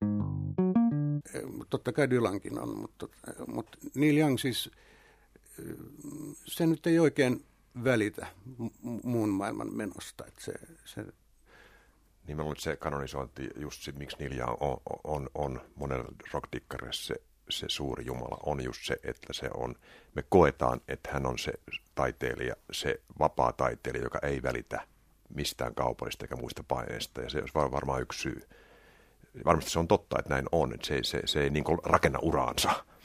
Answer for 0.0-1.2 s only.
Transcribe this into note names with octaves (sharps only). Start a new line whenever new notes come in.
G#2
G1
F#3
A#3
D3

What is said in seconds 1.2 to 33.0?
totta kai Dylankin on, mutta, mutta Neil Young siis, se nyt ei oikein välitä muun maailman menosta. Että se, se, niin mä luulen, että se kanonisointi, just se, miksi Neil Young on, on, on monella rockdikkarille se, se suuri Jumala, on just se, että se on, me koetaan, että hän on se taiteilija, se vapaa taiteilija, joka ei välitä mistään kaupallista eikä muista paineista, ja se on varmaan yksi syy varmasti se on totta, että näin on, että se, se, se ei niin rakenna uraansa.